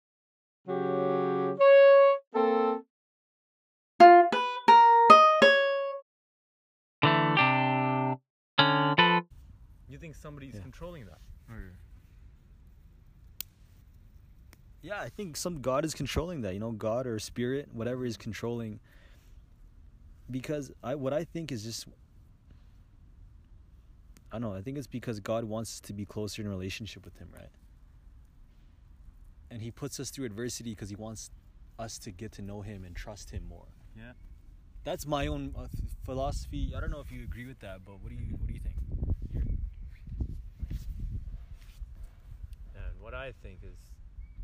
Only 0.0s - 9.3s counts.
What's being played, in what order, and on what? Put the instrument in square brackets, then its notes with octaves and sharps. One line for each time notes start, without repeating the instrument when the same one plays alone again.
[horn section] C#3 F#3 G4
C#5
A#3 C4 A4
[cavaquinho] F4
B4
A#4
D#5
C#5
[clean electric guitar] D3 E3 A3
C3 D4 G4
D3 C#4
F3 A4 B4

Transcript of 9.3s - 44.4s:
You think somebody's Yeah. controlling that? Or Yeah, I think some God is controlling that. You know, God or spirit, whatever is controlling. Because I what I think is just I don't know. I think it's because God wants us to be closer in relationship with Him, right? And He puts us through adversity because He wants us to get to know Him and trust Him more. yeah. That's my own uh, philosophy. I don't know if you agree with that, but what do you what do you think? And what I think is,